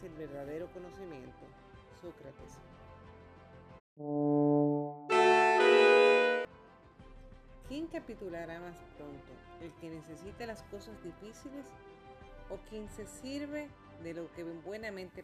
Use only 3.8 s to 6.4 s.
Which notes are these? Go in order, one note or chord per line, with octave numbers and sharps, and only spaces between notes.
D3
A3 F#4 A4
A#3 D#4 G#4 B4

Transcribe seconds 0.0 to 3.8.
el verdadero conocimiento. Sócrates.